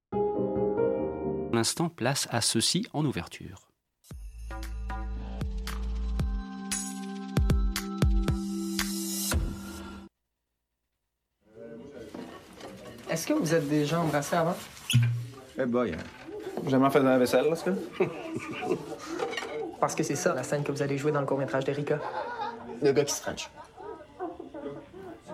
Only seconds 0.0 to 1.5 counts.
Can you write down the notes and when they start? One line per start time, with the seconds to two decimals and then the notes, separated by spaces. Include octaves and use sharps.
0.12 C2 G#4
0.34 C3 G3 C4 D#4
0.55 C2 G#4
0.77 C3 G3 C4 D#4 A#4
0.99 D#2
1.21 D3 G3 A#3